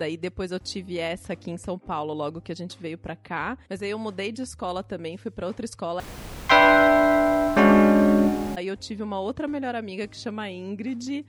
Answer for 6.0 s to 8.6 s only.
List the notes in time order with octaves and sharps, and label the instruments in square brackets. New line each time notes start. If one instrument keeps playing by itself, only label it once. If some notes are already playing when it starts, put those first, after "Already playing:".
[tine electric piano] D4 B4 E5 G5 C6
G#3 C#4 D4 F#4